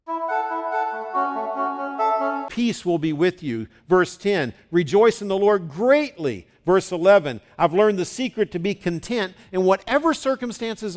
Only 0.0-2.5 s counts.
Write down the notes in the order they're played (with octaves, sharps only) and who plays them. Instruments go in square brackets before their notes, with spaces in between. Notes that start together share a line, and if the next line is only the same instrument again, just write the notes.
[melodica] E4
A4 F#5
E4
A4 F#5
A3
C#4 F#4
A3
C#4 F#4
C#4
A4 E5
C#4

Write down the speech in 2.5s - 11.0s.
peace will be with you. Verse 10, rejoice in the Lord greatly. Verse 11, I've learned the secret to be content in whatever circumstances